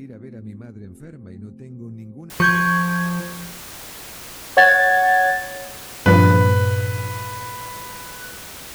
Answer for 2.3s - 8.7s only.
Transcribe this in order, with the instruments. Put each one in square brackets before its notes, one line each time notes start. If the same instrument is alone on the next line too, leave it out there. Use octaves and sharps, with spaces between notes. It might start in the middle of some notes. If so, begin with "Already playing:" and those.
[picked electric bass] F3 [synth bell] C#6 G6 G#6
[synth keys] C#5 F#5 G#6 A6
[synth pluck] G2 A#2 F3 [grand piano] B4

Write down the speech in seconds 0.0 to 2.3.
ir a ver a mi madre enferma y no tengo ningún